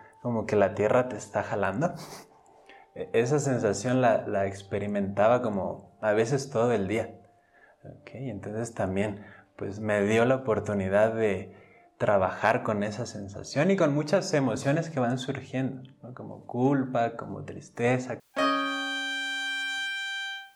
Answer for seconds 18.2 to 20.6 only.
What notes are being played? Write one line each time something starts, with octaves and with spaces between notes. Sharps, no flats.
C#4 D#5 G5